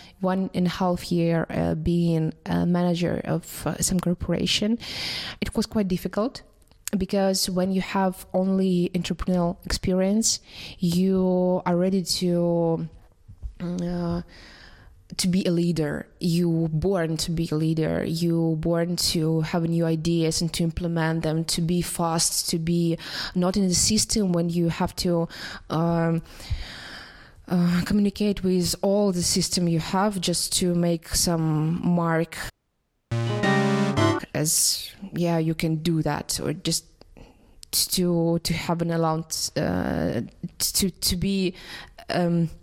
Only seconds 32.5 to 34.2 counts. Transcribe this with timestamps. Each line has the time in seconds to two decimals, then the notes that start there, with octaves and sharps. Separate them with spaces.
33.12 A#2
33.27 G#3 B5
33.43 C#3 G3 G#3 G4 A#5
33.97 G#2 D4 E4 F#4 E5 C6